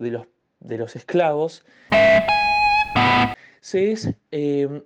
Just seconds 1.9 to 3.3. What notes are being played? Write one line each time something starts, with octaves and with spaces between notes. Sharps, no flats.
G#3 E5
G#5
A2 B3